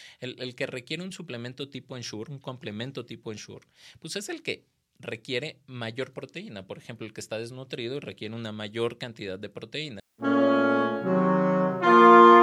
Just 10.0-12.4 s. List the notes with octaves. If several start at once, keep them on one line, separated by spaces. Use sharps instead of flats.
A#2 A3 C#4
C3 D#3 F#3
F3 A#3 F4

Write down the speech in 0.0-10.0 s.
El, el que requiere un suplemento tipo Ensure, un complemento tipo Ensure, pues es el que requiere mayor proteína. Por ejemplo, el que está desnutrido y requiere una mayor cantidad de proteína.